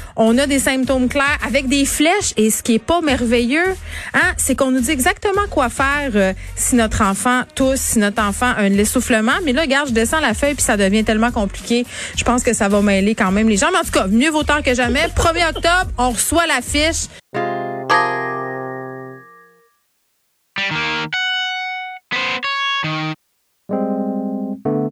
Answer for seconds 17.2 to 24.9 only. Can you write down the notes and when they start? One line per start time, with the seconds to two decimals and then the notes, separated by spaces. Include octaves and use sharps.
17.34 C3 G#3 F4
17.90 F3 G#4 A#4 D6 G#6 A#6
20.58 G3
20.71 D#3 A#3
21.14 F#5
22.13 B3 C5
22.44 C#5
22.84 D#3
23.69 G3 G#3 C4
24.65 D3 A3 B3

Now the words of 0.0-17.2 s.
On a des symptômes clairs avec des flèches. Et ce qui est pas merveilleux, hein, c'est qu'on nous dit exactement quoi faire euh, si notre enfant tousse, si notre enfant a un essoufflement. Mais là, regarde, je descends la feuille puis ça devient tellement compliqué. Je pense que ça va mêler quand même les gens. Mais en tout cas, mieux vaut tard que jamais. 1er octobre, on reçoit la fiche.